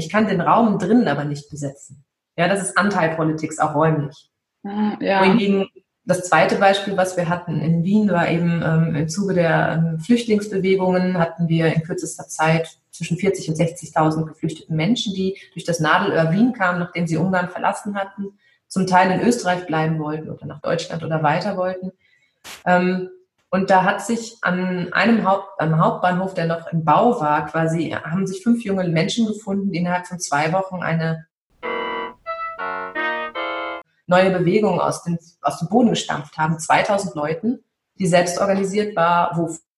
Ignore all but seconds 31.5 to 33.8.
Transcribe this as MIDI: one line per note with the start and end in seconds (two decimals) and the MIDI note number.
31.63 32.06 42
31.63 32.06 47
31.63 32.06 52
31.63 32.06 58
31.63 32.06 63
31.63 32.06 83
32.27 32.51 76
32.59 32.88 42
32.59 32.88 66
32.59 32.88 70
32.59 32.88 76
32.59 32.88 81
32.59 32.88 84
32.95 33.26 46
32.95 33.26 63
33.35 33.76 64
33.35 33.76 68
33.35 33.76 69
33.35 33.76 72
33.35 33.76 74
33.35 33.76 77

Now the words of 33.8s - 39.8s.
neue Bewegung aus dem, aus dem Boden gestampft haben. 2000 Leuten, die selbst organisiert war, wo